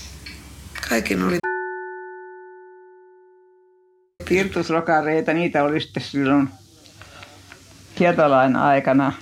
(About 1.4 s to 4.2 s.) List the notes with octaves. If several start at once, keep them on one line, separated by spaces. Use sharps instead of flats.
F#4 A5 F#6 A6